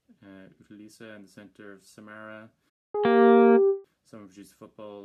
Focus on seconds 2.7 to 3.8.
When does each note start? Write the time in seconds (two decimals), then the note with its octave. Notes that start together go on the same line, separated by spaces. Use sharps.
2.94 G#4
3.05 A#3 G4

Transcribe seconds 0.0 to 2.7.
uh, Ulica in the centre of Samara.